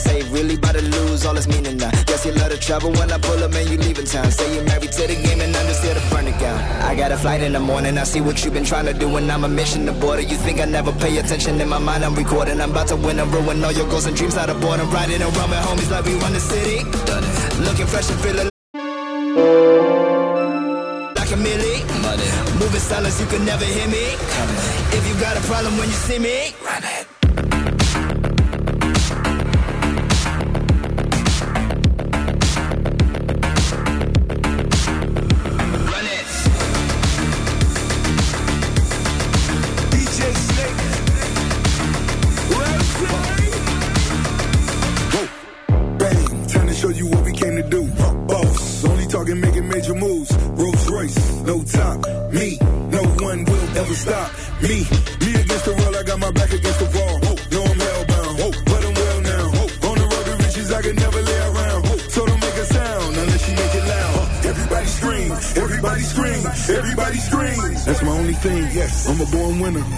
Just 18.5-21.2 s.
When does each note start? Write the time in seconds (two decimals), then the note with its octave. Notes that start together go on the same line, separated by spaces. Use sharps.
18.74 D4 C#5
19.36 E3 C#4 C5 D5
19.79 F3
20.34 D4 E6 E7